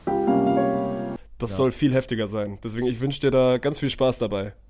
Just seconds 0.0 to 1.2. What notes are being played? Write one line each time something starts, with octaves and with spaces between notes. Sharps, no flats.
C#2 G4
C3 G3 A#3 C#4 F5
C#2 F5
C#5